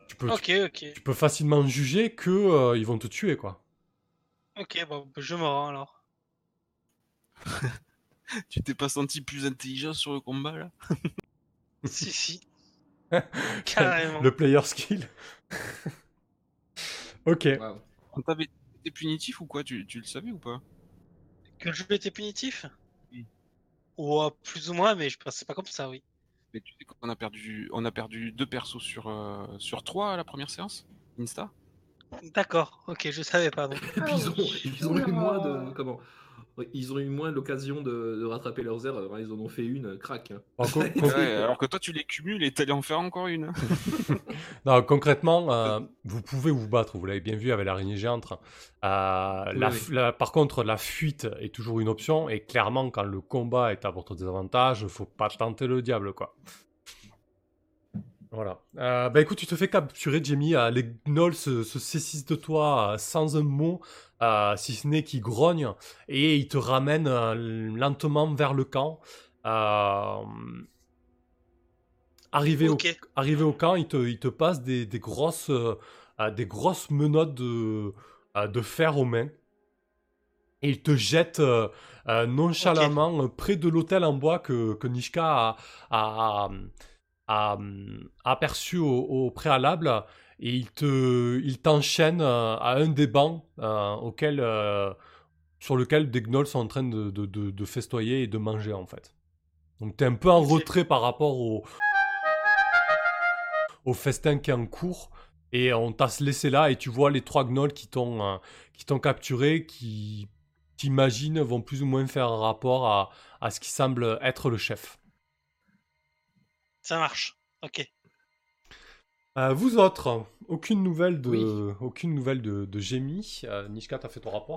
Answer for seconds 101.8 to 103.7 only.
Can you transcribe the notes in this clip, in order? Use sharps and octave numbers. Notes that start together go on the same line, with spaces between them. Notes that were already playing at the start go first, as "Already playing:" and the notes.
G#5
G5
D#5
G#5
G5
F5
D#5
F5
F5
D#5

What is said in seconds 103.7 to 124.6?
au festin qui est en cours. Et on t'a laissé là et tu vois les trois gnolls qui t'ont euh, qui t'ont capturé, qui t'imagines vont plus ou moins faire un rapport à, à ce qui semble être le chef. Ça marche. Ok. Euh, vous autres, aucune nouvelle de, Oui. aucune nouvelle de, de Jamie. Euh, Nishka, t'as fait ton rapport?